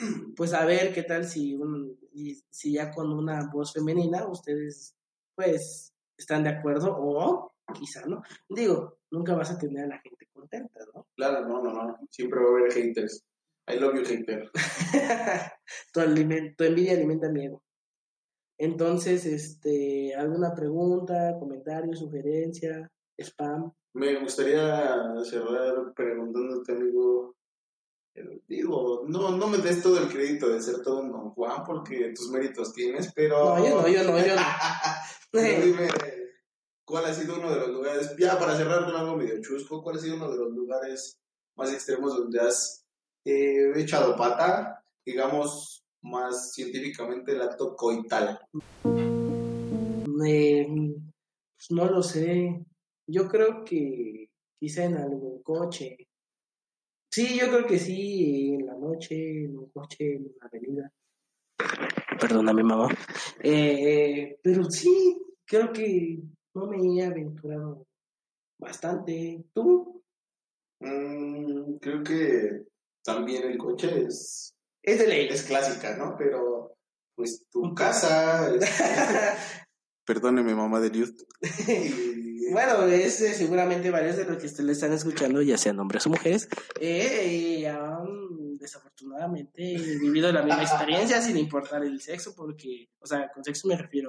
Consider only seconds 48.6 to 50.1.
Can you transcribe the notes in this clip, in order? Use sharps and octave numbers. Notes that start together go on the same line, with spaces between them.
A#2 F3 A#3
A#3
A3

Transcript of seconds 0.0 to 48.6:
pues a ver qué tal si, un, si ya con una voz femenina ustedes pues están de acuerdo o quizá no. Digo, nunca vas a tener a la gente contenta, ¿no? Claro, no, no, no. Siempre va a haber haters. I love you, hater. tu, envidia alimenta miedo. Entonces, este, ¿alguna pregunta, comentario, sugerencia, spam? Me gustaría cerrar preguntándote, amigo. eh, Digo, no, no me des todo el crédito de ser todo un don Juan porque tus méritos tienes, pero. No, yo no, yo no, yo no. Dime, ¿cuál ha sido uno de los lugares, ya para cerrar con algo medio chusco, cuál ha sido uno de los lugares más extremos donde has eh, echado pata, digamos, más científicamente el acto coital?